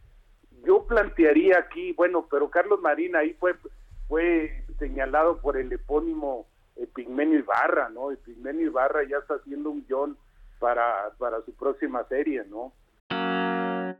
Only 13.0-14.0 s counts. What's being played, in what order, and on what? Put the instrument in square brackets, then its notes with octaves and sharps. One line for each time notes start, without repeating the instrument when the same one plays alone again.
[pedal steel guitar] F#3 C#4 [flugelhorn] A#3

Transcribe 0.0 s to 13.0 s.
Yo plantearía aquí, bueno, pero Carlos Marín ahí fue fue señalado por el epónimo Epigmenio Ibarra, ¿no? Epigmenio Ibarra ya está haciendo un guion para, para su próxima serie, ¿no?